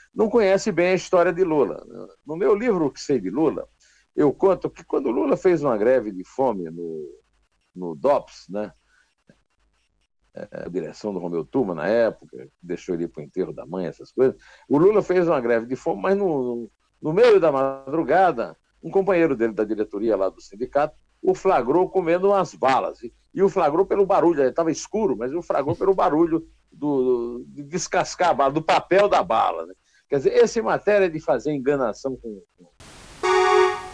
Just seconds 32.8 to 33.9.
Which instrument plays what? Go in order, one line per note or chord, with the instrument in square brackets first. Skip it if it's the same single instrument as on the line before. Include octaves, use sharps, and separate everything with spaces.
[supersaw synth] F#4 G#4 A#5 C#6 D6